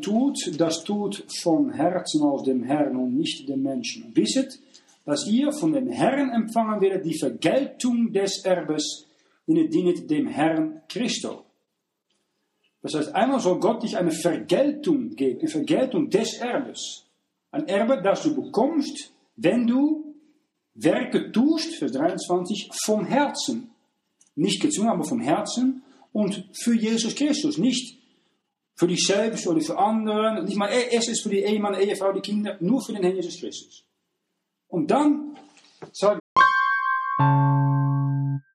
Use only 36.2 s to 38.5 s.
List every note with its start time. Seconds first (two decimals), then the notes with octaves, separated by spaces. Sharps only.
36.37 C6 C#6 G6
37.19 C#3 A5